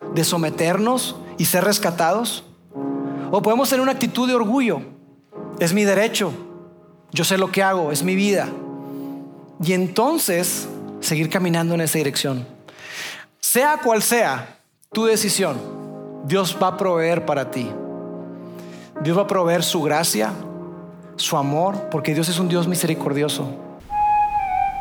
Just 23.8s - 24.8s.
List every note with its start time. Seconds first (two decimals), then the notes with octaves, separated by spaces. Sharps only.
23.90 G#5
24.29 G#5
24.39 G5
24.48 F#5
24.57 G5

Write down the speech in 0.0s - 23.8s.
de someternos y ser rescatados. O podemos tener una actitud de orgullo. Es mi derecho. Yo sé lo que hago, es mi vida. Y entonces seguir caminando en esa dirección. Sea cual sea tu decisión, Dios va a proveer para ti. Dios va a proveer su gracia, su amor, porque Dios es un Dios misericordioso